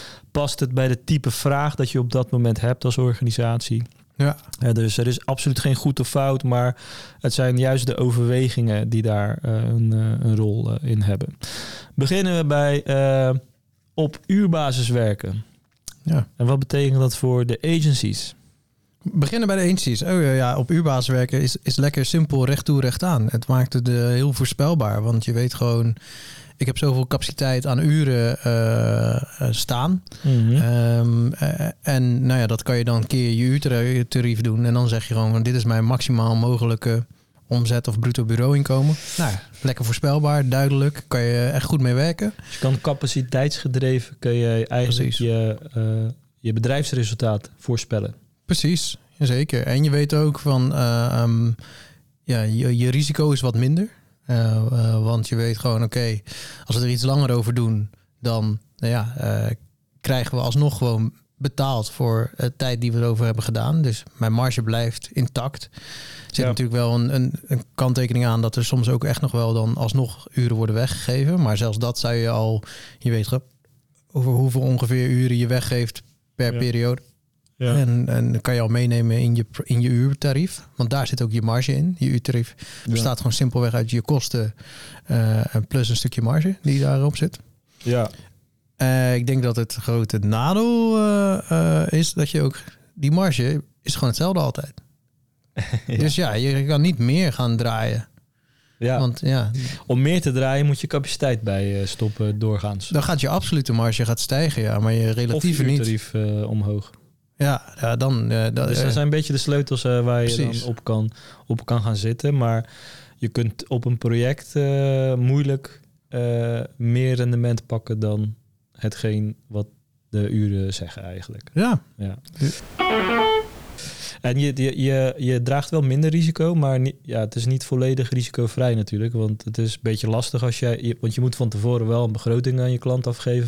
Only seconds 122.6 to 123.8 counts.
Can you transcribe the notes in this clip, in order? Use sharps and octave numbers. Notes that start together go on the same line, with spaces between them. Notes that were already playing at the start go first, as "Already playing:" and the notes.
F#4
A3
F#3
A#3
A4